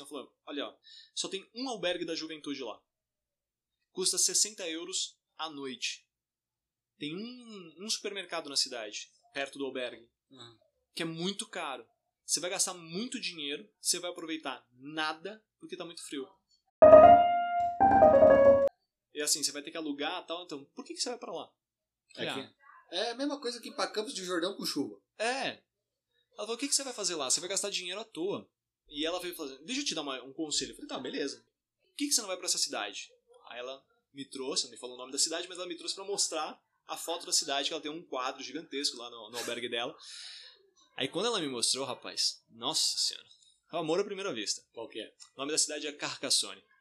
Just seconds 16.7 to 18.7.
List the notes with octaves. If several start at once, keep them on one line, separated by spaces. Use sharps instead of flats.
D#5
D#5
F5
G5
G5
D#5
C#5
D#5
C#5
C#5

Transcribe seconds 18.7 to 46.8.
E assim, você vai ter que alugar e tal, então por que, que você vai pra lá? É, que- é a mesma coisa que ir pra Campos de Jordão com chuva. É. Ela falou, o que, que você vai fazer lá? Você vai gastar dinheiro à toa. E ela veio fazer, deixa eu te dar uma- um conselho. Eu falei, tá, beleza. Por que, que você não vai pra essa cidade? Aí ela me trouxe, não me falou o nome da cidade, mas ela me trouxe pra mostrar a foto da cidade, que ela tem um quadro gigantesco lá no, no albergue dela. Aí quando ela me mostrou, rapaz, nossa senhora, amor à primeira vista. Qual que é? O nome da cidade é Carcassonne.